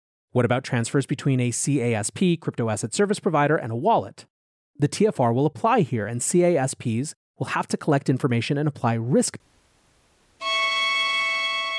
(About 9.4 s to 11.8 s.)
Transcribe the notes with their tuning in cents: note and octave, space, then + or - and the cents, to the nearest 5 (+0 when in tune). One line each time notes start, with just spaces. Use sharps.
E5 +0 C#6 +0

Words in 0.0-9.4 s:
What about transfers between a CASP, crypto asset service provider, and a wallet? The TFR will apply here, and CASPs will have to collect information and apply risk